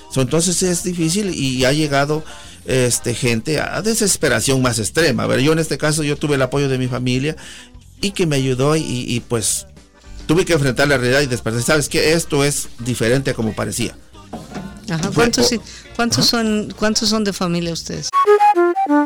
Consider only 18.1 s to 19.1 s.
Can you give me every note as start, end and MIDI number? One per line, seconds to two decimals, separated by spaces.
18.14 18.23 85
18.26 18.38 68
18.39 18.51 80
18.55 18.71 65
18.75 18.88 79
18.88 19.01 62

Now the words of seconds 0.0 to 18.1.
So, entonces es difícil y ha llegado este gente a desesperación más extrema. A ver, yo en este caso yo tuve el apoyo de mi familia y que me ayudó y, y, pues tuve que enfrentar la realidad y despertar. Sabes que esto es diferente a como parecía. Ajá, Fue- ¿Cuántos, cuántos son cuántos son de familia ustedes?